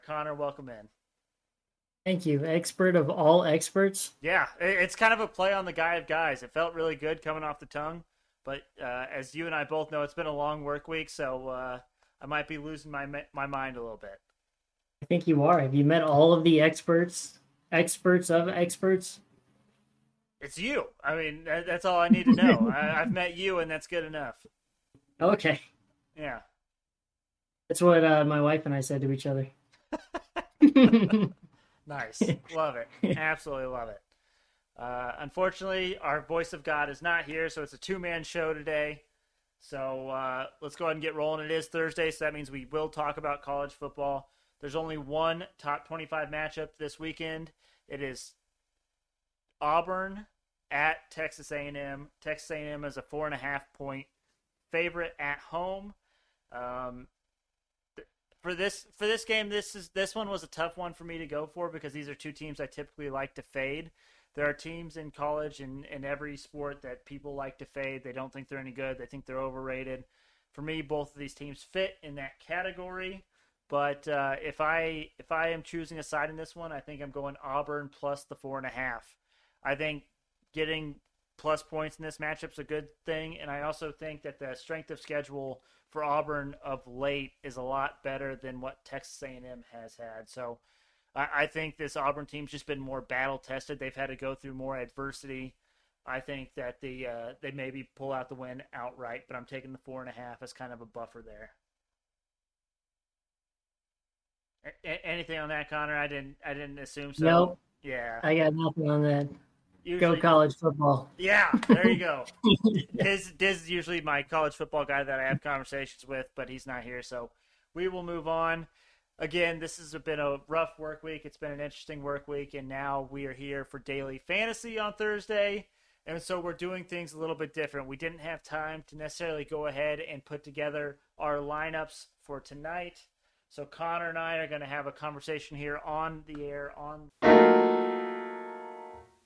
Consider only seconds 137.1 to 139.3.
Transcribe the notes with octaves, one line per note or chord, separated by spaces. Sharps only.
F#3 A3 A#3 D#4 F4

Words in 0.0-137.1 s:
Connor, welcome in. Thank you. Expert of all experts. Yeah, it's kind of a play on the guy of guys. It felt really good coming off the tongue, but uh, as you and I both know, it's been a long work week, so uh, I might be losing my my mind a little bit. I think you are. Have you met all of the experts, experts of experts? It's you. I mean, that's all I need to know. I, I've met you, and that's good enough. Okay. Yeah. That's what uh, my wife and I said to each other. nice. Love it. Absolutely love it. Uh, unfortunately, our voice of God is not here, so it's a two man show today. So uh, let's go ahead and get rolling. It is Thursday, so that means we will talk about college football. There's only one top 25 matchup this weekend. It is Auburn at Texas A&M. Texas A&M is a four and a half point favorite at home. Um, for this for this game, this is this one was a tough one for me to go for because these are two teams I typically like to fade. There are teams in college and in every sport that people like to fade. They don't think they're any good. They think they're overrated. For me, both of these teams fit in that category. But uh, if I if I am choosing a side in this one, I think I'm going Auburn plus the four and a half. I think getting plus points in this matchup is a good thing, and I also think that the strength of schedule for Auburn of late is a lot better than what Texas A&M has had. So I, I think this Auburn team's just been more battle tested. They've had to go through more adversity. I think that the uh, they maybe pull out the win outright, but I'm taking the four and a half as kind of a buffer there. A- anything on that, Connor? I didn't. I didn't assume so. Nope. Yeah. I got nothing on that. Usually, go college football. Yeah, there you go. Diz, Diz is usually my college football guy that I have conversations with, but he's not here, so we will move on. Again, this has been a rough work week. It's been an interesting work week, and now we are here for daily fantasy on Thursday. And so we're doing things a little bit different. We didn't have time to necessarily go ahead and put together our lineups for tonight. So Connor and I are going to have a conversation here on the air, on